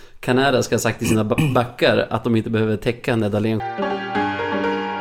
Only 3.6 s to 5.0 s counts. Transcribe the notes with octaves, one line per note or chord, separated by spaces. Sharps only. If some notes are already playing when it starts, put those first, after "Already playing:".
Already playing: A#2 G4
G3 C#4
G4
G2 G#4
A#4
G3 C#4
A#4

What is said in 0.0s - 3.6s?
Canada ska ha sagt till sina ba- backar att de inte behöver täcka när Dahlén